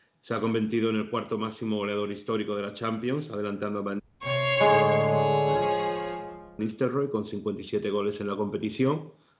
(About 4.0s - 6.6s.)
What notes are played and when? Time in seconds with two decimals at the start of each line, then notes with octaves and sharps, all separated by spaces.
4.24 C3 C#5 C6 C#6
4.60 A2 D3 G#3
5.07 G#4 C#5
5.52 F3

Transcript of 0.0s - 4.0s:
se ha convertido en el cuarto máximo goleador histórico de la Champions, adelantando a Van